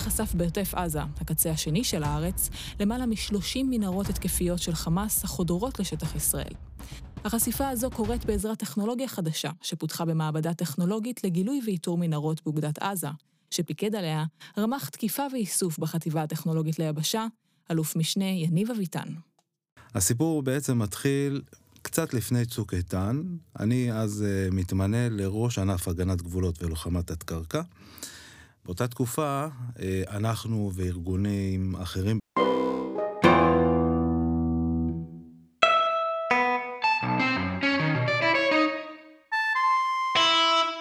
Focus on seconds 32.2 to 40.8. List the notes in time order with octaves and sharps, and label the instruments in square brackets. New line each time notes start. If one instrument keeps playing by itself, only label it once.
[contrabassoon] C2 [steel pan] B4 D5 C6
[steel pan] G#4 D#5
[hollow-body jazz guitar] E2 E3 F4 C5 G5
[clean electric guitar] E5
B3
[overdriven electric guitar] A5
B1
C4
F#2
C#4
D#3
B2
D5
E4
C#5
D#4
[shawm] A5
C6
[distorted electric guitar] E4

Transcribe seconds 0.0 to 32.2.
חשף בעוטף עזה, הקצה השני של הארץ, למעלה מ-30 מנהרות התקפיות של חמאס החודרות לשטח ישראל. החשיפה הזו קורית בעזרת טכנולוגיה חדשה, שפותחה במעבדה טכנולוגית לגילוי ואיתור מנהרות באוגדת עזה, שפיקד עליה רמ"ח תקיפה ואיסוף בחטיבה הטכנולוגית ליבשה, אלוף משנה יניב אביטן. הסיפור בעצם מתחיל קצת לפני צוק איתן. אני אז uh, מתמנה לראש ענף הגנת גבולות ולוחמת תת-קרקע. באותה תקופה, uh, אנחנו וארגונים אחרים